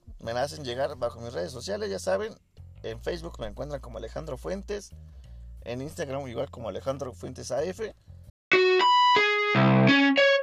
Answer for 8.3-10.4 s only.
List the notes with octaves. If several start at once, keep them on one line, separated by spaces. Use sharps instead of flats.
F#4
B5
G#4
C2
C#4
C#5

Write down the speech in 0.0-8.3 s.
me la hacen llegar bajo mis redes sociales, ya saben. En Facebook me encuentran como Alejandro Fuentes, en Instagram igual como Alejandro Fuentes AF